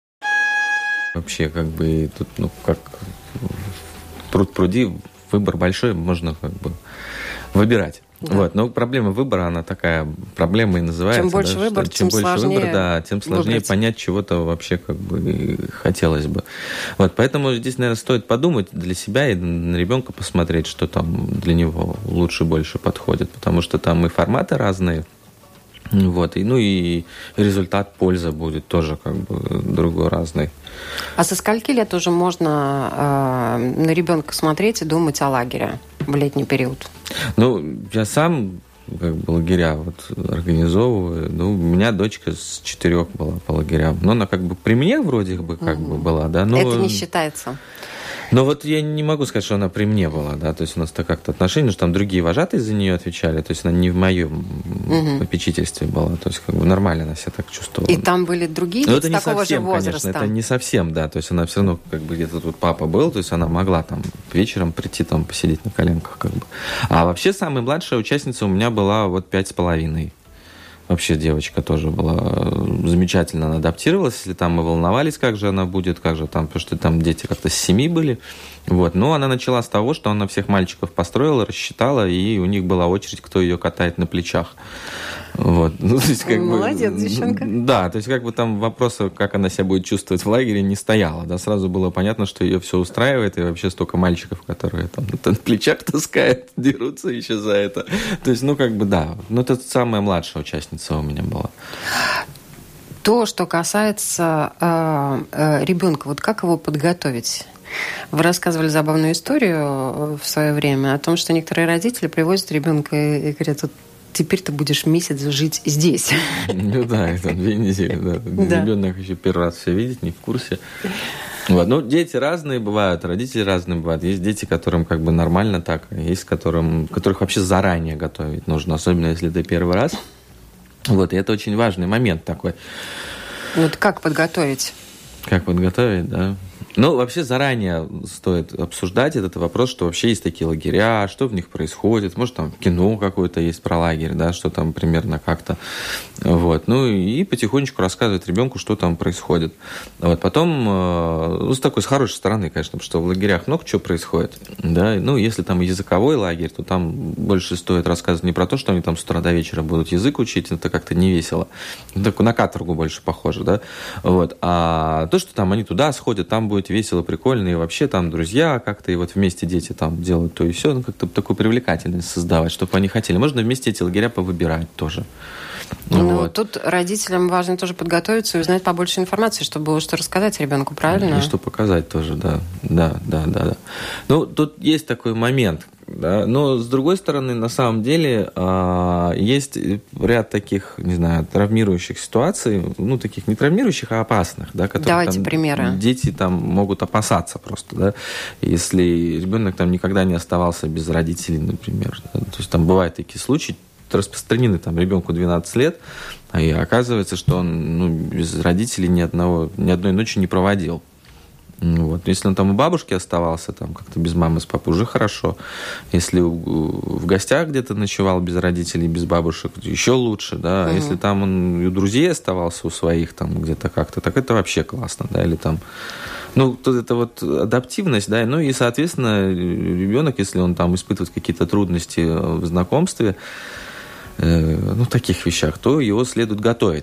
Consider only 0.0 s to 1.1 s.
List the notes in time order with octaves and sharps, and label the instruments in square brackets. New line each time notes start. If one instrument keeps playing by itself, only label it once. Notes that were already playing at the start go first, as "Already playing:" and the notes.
[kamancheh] G#5